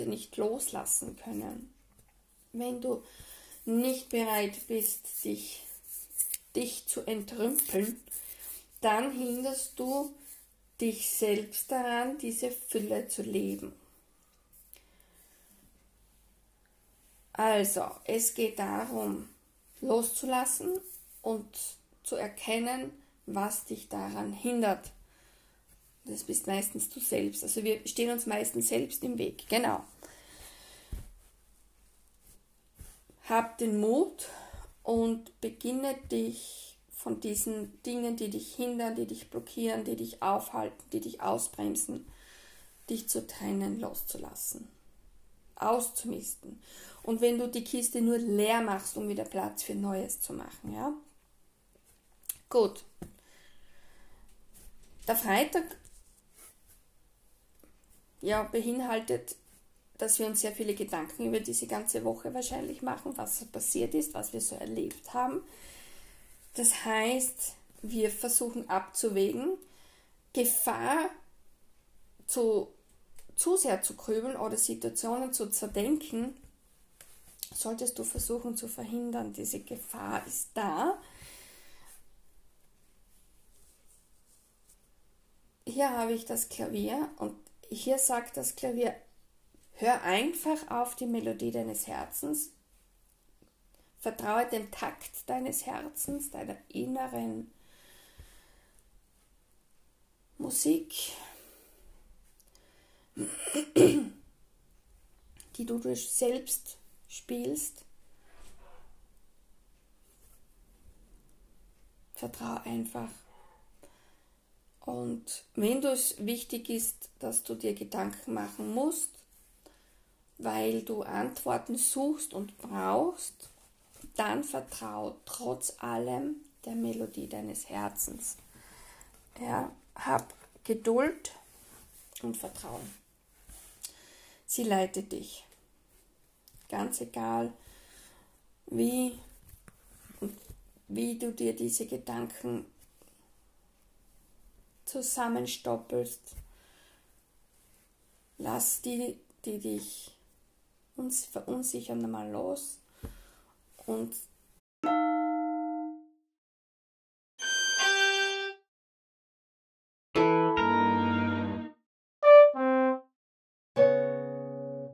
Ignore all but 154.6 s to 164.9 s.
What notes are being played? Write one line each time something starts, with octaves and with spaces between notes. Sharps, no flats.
D#4 F5
G6
G4
E3 E4 A4
G2 A#3 D#4 A#4
D5
C4
C#3 B3 C#5